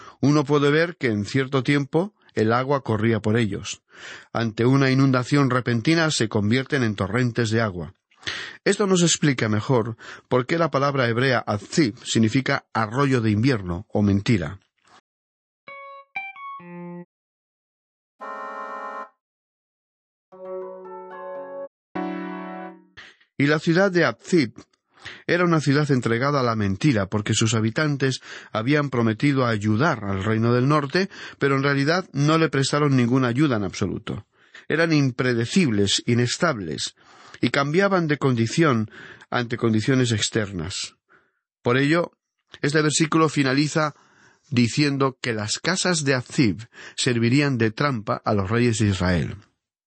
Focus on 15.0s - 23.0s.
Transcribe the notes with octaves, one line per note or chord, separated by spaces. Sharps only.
C#5
G5
C#6
F3
G#3 A3 C4 C#4
F#3
F#3
B4
A4
C5 C#5 F#5
C#3
F#3 D4 E4 F#4